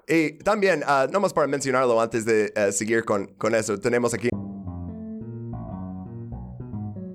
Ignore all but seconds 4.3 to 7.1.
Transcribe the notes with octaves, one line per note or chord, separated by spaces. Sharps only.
G2
F2
A3
A#2
A1
F#2
A#2
B1
B2
G#2
F#3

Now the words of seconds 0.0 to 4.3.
Y también, ah, nomás para mencionarlo antes de eh, seguir con, con eso, tenemos aquí